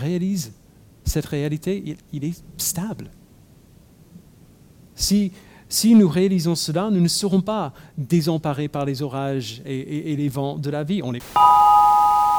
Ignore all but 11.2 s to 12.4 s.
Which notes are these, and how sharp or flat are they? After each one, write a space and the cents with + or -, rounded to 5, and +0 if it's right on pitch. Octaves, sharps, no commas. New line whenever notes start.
G#5 +0 B5 -5 D#6 +0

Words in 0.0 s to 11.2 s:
réalise cette réalité, il, est stable. Si nous réalisons cela, nous ne serons pas désemparés par les orages et, les vents de la vie. On les